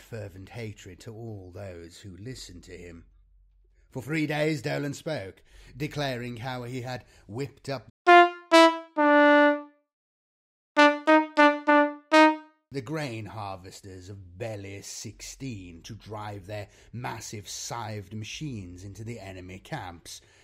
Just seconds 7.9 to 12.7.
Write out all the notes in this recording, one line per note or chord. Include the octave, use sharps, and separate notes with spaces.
F4
E4
D4
D4
D#4
D4
D4
D#4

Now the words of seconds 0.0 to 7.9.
fervent hatred to all those who listened to him. For three days Dolan spoke, declaring how he had whipped up